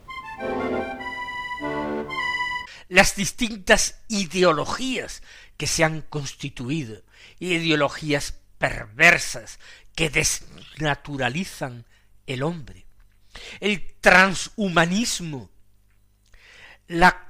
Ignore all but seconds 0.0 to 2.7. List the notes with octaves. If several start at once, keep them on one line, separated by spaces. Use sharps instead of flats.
C6
A5
E2 B2 A3 C4 G5
F5
F5
G5
B5
D2 D3 A3 D4
C6
B5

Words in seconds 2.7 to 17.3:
las distintas ideologías que se han constituido, ideologías perversas que desnaturalizan el hombre, el transhumanismo, la